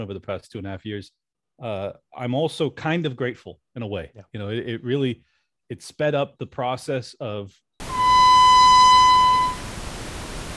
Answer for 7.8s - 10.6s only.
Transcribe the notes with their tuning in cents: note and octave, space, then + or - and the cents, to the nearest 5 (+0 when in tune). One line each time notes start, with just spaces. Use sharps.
B5 +30